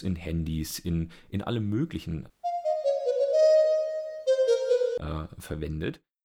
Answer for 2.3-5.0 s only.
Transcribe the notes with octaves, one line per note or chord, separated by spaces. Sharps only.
F5
D#5
C#5
B4
C#5
D#5
C5
A#4
B4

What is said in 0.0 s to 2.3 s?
in Handys, in, in allem Möglichen